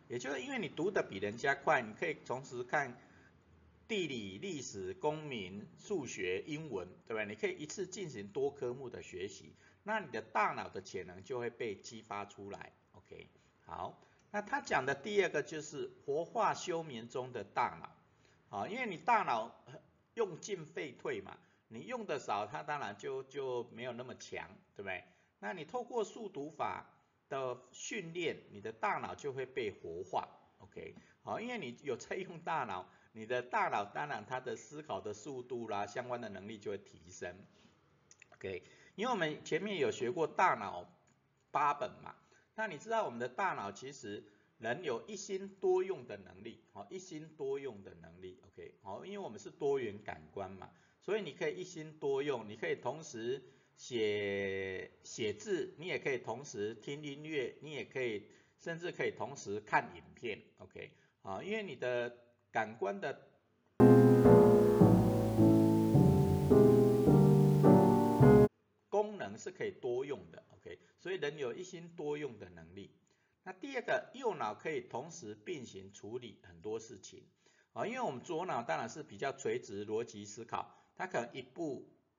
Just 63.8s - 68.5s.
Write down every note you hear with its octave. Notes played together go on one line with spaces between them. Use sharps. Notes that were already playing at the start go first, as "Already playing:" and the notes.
Already playing: B2 G#3 C4 F4
A#1 A#2 F3 G#3 B3
A1 A2 F#3 B3
A2 E3 A3 C#4
F#1 F2 D3 G3
B2 G#3 C4 E4 G4
D2 D3 G3 A#3
A#2 F#3 A#3 D4 G4
C#2 B2 G#3